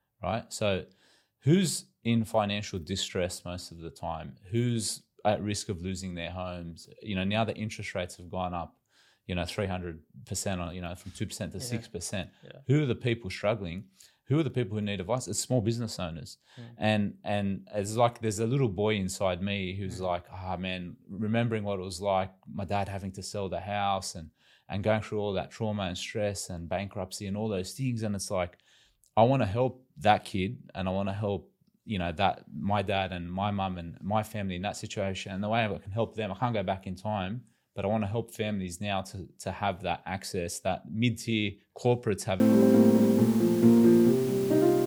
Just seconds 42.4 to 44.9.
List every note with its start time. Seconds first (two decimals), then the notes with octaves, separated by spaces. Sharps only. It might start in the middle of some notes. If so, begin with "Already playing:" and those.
Already playing: A2 A3 C4
42.52 G3
42.62 C4
42.74 A2 A#3
42.96 G3
43.18 A#2 A3
43.40 F3
43.62 A#2 A#3
43.84 F3
44.06 C3
44.29 G3
44.50 C3 D#4
44.61 F4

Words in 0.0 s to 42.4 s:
right? So who's in financial distress most of the time? Who's at risk of losing their homes? You know, now the interest rates have gone up, you know, 300% on, you know, from 2% to yeah. 6%. Yeah. Who are the people struggling? Who are the people who need advice? It's small business owners. Mm. And and it's like there's a little boy inside me who's mm. like, ah oh, man, remembering what it was like, my dad having to sell the house and and going through all that trauma and stress and bankruptcy and all those things. And it's like, I want to help that kid and I want to help, you know, that my dad and my mum and my family in that situation. And the way I can help them, I can't go back in time, but I want to help families now to to have that access that mid tier corporates have